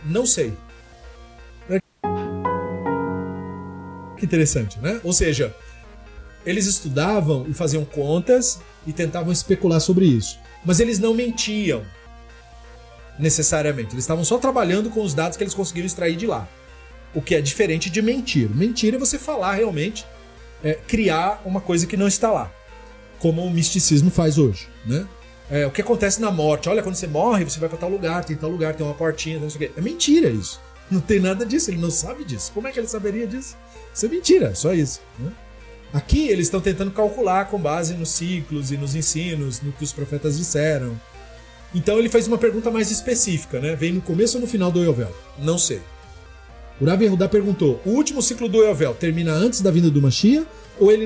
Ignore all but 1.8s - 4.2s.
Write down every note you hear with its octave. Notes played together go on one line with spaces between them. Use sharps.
F#2 G#4 G#5
F#2
F3 B4 B5
F#2
C#3 A#4 A#5
F#2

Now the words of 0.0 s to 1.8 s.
não sei. Olha